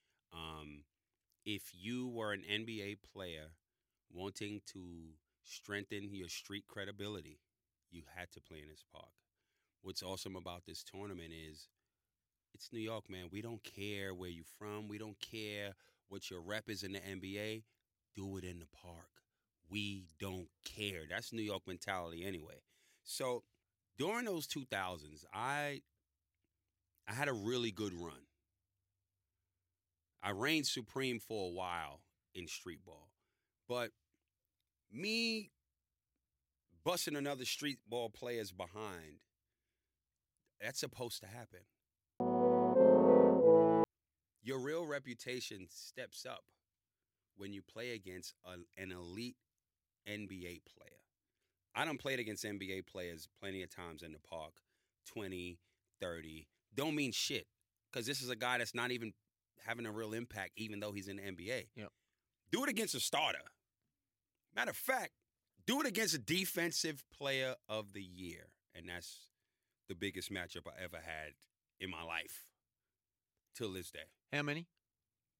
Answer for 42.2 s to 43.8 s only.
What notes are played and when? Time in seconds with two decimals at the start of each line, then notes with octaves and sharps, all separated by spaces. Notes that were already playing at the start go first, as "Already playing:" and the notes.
Already playing: A2 F#3 B3
42.41 B4
42.74 G#2 D#3 F#3 A3 C4 C5
43.07 B4
43.40 A2 E3 A3 B4